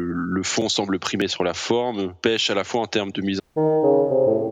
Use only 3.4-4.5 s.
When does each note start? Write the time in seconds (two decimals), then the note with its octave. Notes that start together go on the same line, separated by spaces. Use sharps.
3.57 D#3
3.83 C#3
4.10 C3
4.27 A2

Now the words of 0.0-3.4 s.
le fond semble primer sur la forme, pêche à la fois en termes de mise